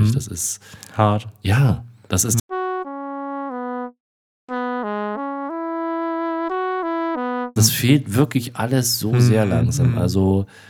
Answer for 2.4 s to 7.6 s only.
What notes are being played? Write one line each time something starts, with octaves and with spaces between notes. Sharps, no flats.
F#4
C#4
B3
B3
G#3
C#4
E4
F#4
E4
B3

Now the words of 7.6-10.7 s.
das fehlt wirklich alles so sehr langsam. Also,